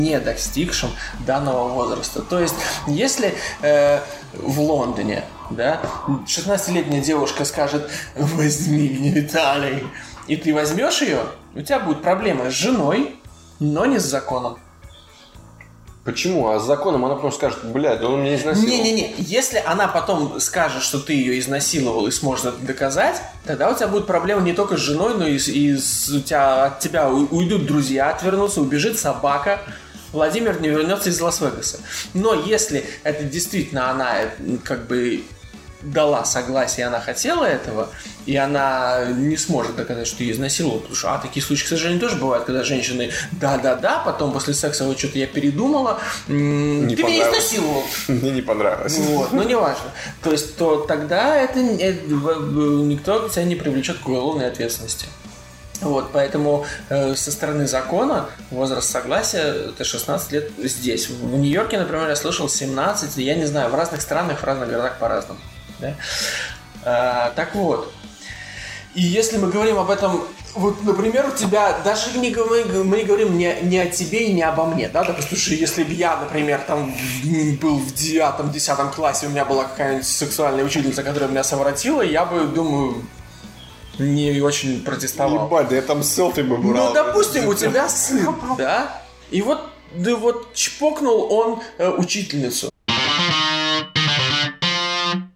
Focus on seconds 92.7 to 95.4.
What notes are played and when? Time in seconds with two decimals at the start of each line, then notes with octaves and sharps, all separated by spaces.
92.89 A#2
92.98 C3
93.04 D#3
93.08 D3
93.19 F3
93.31 D#3
93.96 D#3
94.08 D3
94.19 C3
94.31 D3
94.63 F3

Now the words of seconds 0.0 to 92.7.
не достигшим данного возраста. То есть, если э, в Лондоне да, 16-летняя девушка скажет «возьми меня, Виталий», и ты возьмешь ее, у тебя будет проблема с женой, но не с законом. Почему? А с законом она потом скажет, блядь, да он меня изнасиловал. Не-не-не, если она потом скажет, что ты ее изнасиловал и сможет это доказать, тогда у тебя будет проблема не только с женой, но и, и с- у тебя, от тебя уйдут друзья, отвернутся, убежит собака. Владимир не вернется из Лас-Вегаса. Но если это действительно она э, как бы дала согласие, она хотела этого, и она не сможет доказать, что ее изнасиловал. Потому что, а такие случаи, к сожалению, тоже бывают, когда женщины да-да-да, потом после секса вот что-то я передумала, Не ты меня изнасиловал. Мне не понравилось. Вот, но неважно. То есть, то тогда это, э, в- никто тебя не привлечет к уголовной ответственности. Вот, поэтому э, со стороны закона возраст согласия это 16 лет здесь. В Нью-Йорке, например, я слышал 17, я не знаю, в разных странах, в разных городах по-разному. да. А, так вот, и если мы говорим об этом, вот, например, у тебя, даже не, мы, мы не говорим не, не о тебе и не обо мне, да, допустим, что если бы я, например, там был в девятом, десятом классе, у меня была какая-нибудь сексуальная учительница, которая меня совратила, я бы, думаю, не очень протестовал. Ебать, да я там селфи бы брал. Ну, допустим, у тебя сын, да, и вот, да вот чпокнул он э, учительницу.